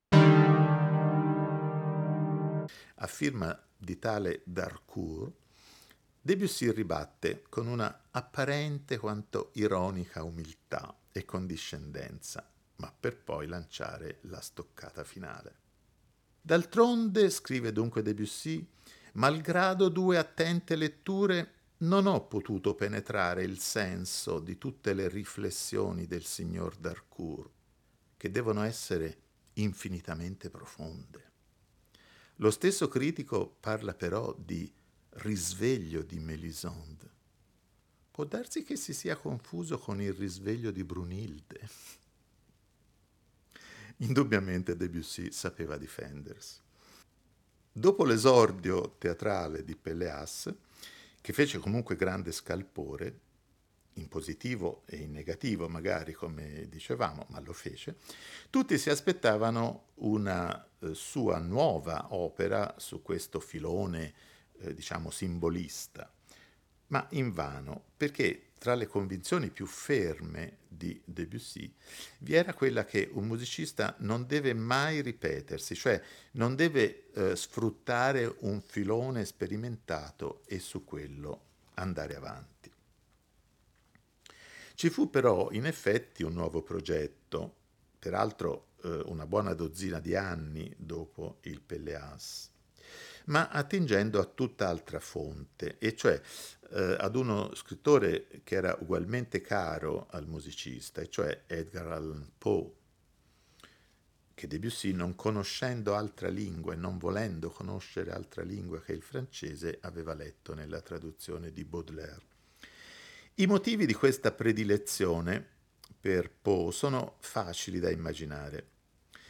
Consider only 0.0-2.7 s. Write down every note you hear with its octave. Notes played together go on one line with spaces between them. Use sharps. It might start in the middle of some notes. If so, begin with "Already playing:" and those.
D3 D#3 G3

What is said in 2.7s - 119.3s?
a firma di tale Darcourt, Debussy ribatte con una apparente quanto ironica umiltà e condiscendenza, ma per poi lanciare la stoccata finale. D'altronde, scrive dunque Debussy, malgrado due attente letture non ho potuto penetrare il senso di tutte le riflessioni del signor Darcourt, che devono essere infinitamente profonde. Lo stesso critico parla però di risveglio di Melisande. Può darsi che si sia confuso con il risveglio di Brunilde. Indubbiamente Debussy sapeva difendersi. Dopo l'esordio teatrale di Pelléas, che fece comunque grande scalpore, in positivo e in negativo magari come dicevamo, ma lo fece, tutti si aspettavano una eh, sua nuova opera su questo filone, eh, diciamo, simbolista, ma invano, perché tra le convinzioni più ferme di Debussy vi era quella che un musicista non deve mai ripetersi, cioè non deve eh, sfruttare un filone sperimentato e su quello andare avanti. Ci fu però in effetti un nuovo progetto, peraltro eh, una buona dozzina di anni dopo il Pelléas, ma attingendo a tutt'altra fonte, e cioè eh, ad uno scrittore che era ugualmente caro al musicista, e cioè Edgar Allan Poe, che Debussy, non conoscendo altra lingua e non volendo conoscere altra lingua che il francese, aveva letto nella traduzione di Baudelaire. I motivi di questa predilezione per Poe sono facili da immaginare.